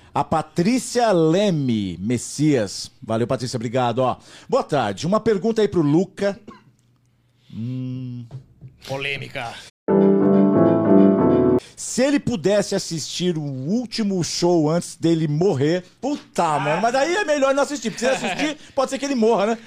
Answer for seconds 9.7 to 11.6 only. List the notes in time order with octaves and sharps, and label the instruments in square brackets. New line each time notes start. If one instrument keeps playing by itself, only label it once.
[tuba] G2 [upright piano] E3 G3 D4 A4
[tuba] G2 [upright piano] D3 A3 D4
[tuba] F2 [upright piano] A2 E3 A3
[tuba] G2 [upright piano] F3 A3 D4
[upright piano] F2 D3 A3 E4 A4 [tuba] B2